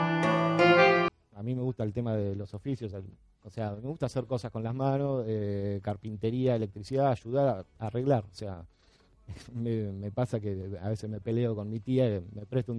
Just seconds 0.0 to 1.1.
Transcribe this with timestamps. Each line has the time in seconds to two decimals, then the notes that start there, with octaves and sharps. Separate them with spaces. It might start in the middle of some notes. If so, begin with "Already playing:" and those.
Already playing: E3 D4
0.23 A2
0.59 F3 F4
0.77 G4